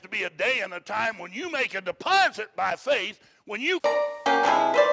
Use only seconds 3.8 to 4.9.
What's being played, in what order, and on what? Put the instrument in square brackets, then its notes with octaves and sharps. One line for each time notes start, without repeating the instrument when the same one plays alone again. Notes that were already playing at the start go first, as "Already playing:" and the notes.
[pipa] D5 A#5
F#3 A#3 C#4 G4
C3 F3 G#3 E4
B4 C5 D5